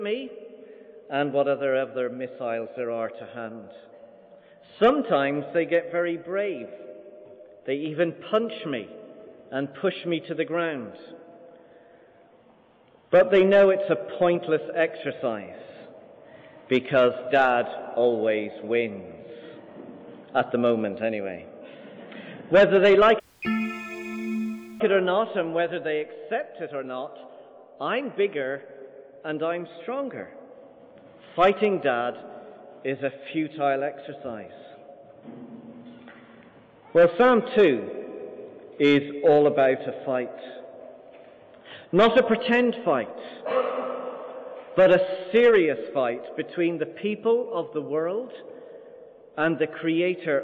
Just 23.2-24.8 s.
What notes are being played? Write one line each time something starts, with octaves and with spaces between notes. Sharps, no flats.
A3 F4 C#7 D#7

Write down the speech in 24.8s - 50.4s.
it or not, and whether they accept it or not, I'm bigger and I'm stronger. Fighting dad is a futile exercise. Well, Psalm 2 is all about a fight. Not a pretend fight, but a serious fight between the people of the world and the Creator